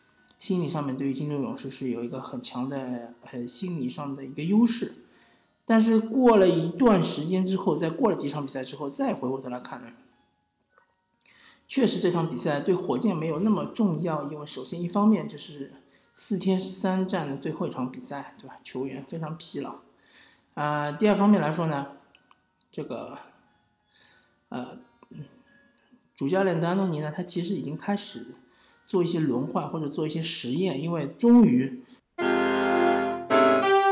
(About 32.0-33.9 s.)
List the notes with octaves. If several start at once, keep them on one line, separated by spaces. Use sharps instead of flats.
F2 C3 G#3 F4
G#2 C3 G#3 A3 C#4 E5
G4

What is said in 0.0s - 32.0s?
心理上面对于金州勇士是有一个很强的呃心理上的一个优势。但是过了一段时间之后，在过了几场比赛之后，再回过头来看呢。确实，这场比赛对火箭没有那么重要，因为首先一方面就是四天三战的最后一场比赛，对吧？球员非常疲劳。啊，第二方面来说呢，这个，呃，主教练德安东尼呢，他其实已经开始做一些轮换或者做一些实验，因为终于